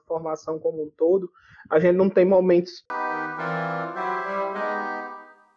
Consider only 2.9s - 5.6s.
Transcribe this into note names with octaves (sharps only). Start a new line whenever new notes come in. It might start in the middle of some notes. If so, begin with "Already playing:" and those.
Already playing: B3 D#4 G4 B4
D#3
E3 C4 F4 A#4 D5
F#3 E4 G4 C5 E5
G3
G#3 B3 D#4 G4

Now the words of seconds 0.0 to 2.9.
formação como um todo, a gente não tem momentos